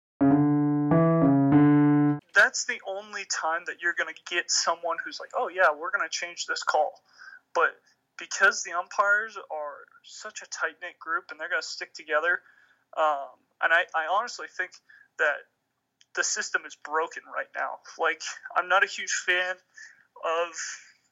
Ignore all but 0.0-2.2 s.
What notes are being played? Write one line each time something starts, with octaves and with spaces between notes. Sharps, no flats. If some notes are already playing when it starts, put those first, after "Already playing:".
C#3
D3
E3
C#3
D3